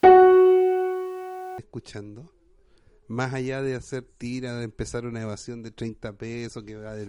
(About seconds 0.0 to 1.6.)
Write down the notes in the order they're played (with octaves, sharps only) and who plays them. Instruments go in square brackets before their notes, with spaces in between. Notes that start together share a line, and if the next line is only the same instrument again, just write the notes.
[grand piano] F#4 F#5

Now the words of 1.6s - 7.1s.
escuchando? Más allá de hacer tira, de empezar una evasión de 30 pesos que va del